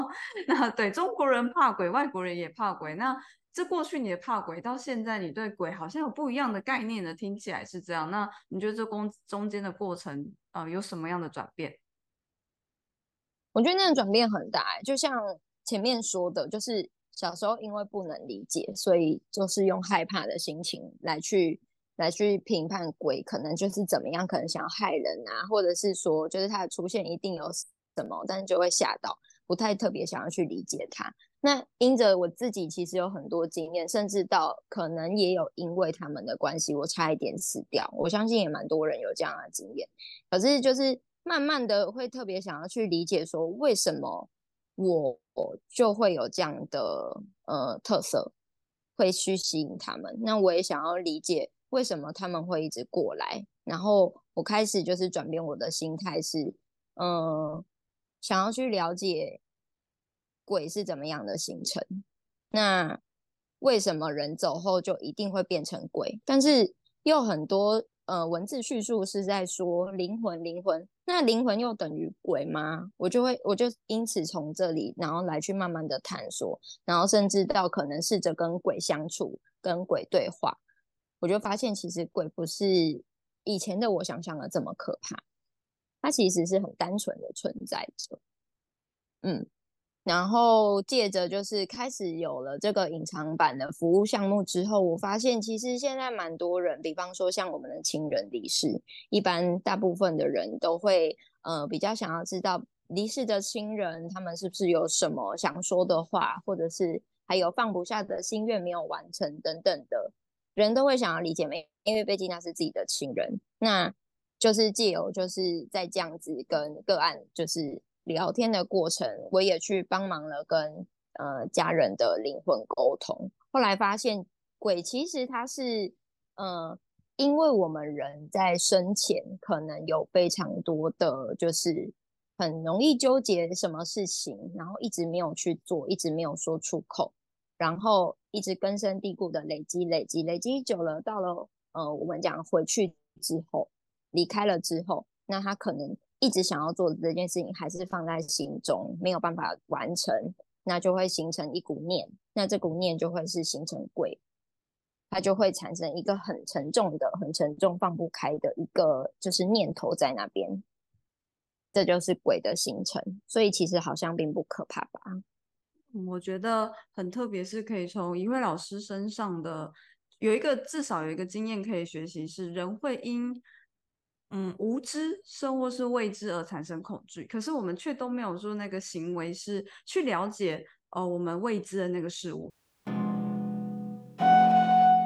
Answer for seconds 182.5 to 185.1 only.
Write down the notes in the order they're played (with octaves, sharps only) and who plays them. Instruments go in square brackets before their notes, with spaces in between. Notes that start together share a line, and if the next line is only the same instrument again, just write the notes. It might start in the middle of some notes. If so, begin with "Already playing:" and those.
[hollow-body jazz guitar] C3 F3 G#3 B3 D4
[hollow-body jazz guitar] F3 A3 C4 D#4 G4 [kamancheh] F#5
[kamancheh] F#5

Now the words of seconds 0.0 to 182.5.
那对中国人怕鬼，外国人也怕鬼。那这过去你的怕鬼，到现在你对鬼好像有不一样的概念呢？听起来是这样。那你觉得这工中间的过程呃有什么样的转变？我觉得那个转变很大，就像前面说的，就是。小时候因为不能理解，所以就是用害怕的心情来去来去评判鬼，可能就是怎么样，可能想要害人啊，或者是说，就是它的出现一定有什么，但是就会吓到，不太特别想要去理解它。那因着我自己其实有很多经验，甚至到可能也有因为他们的关系，我差一点死掉。我相信也蛮多人有这样的经验，可是就是慢慢的会特别想要去理解，说为什么。我就会有这样的呃特色，会去吸引他们。那我也想要理解为什么他们会一直过来。然后我开始就是转变我的心态，是嗯，想要去了解鬼是怎么样的形成。那为什么人走后就一定会变成鬼？但是又很多。呃，文字叙述是在说灵魂，灵魂，那灵魂又等于鬼吗？我就会，我就因此从这里，然后来去慢慢的探索，然后甚至到可能试着跟鬼相处，跟鬼对话，我就发现其实鬼不是以前的我想象的这么可怕，它其实是很单纯的存在着，嗯。然后借着就是开始有了这个隐藏版的服务项目之后，我发现其实现在蛮多人，比方说像我们的亲人离世，一般大部分的人都会呃比较想要知道离世的亲人他们是不是有什么想说的话，或者是还有放不下的心愿没有完成等等的，人都会想要理解没？因为毕竟那是自己的亲人，那就是借由就是在这样子跟个案就是。聊天的过程，我也去帮忙了，跟呃家人的灵魂沟通。后来发现，鬼其实它是，呃，因为我们人在生前可能有非常多的，就是很容易纠结什么事情，然后一直没有去做，一直没有说出口，然后一直根深蒂固的累积、累积、累积久了，到了呃我们讲回去之后，离开了之后，那他可能。一直想要做的这件事情，还是放在心中，没有办法完成，那就会形成一股念，那这股念就会是形成鬼，它就会产生一个很沉重的、很沉重、放不开的一个就是念头在那边，这就是鬼的形成。所以其实好像并不可怕吧？我觉得很特别，是可以从一位老师身上的有一个至少有一个经验可以学习，是人会因。嗯，无知甚或是未知而产生恐惧，可是我们却都没有说那个行为是去了解呃我们未知的那个事物。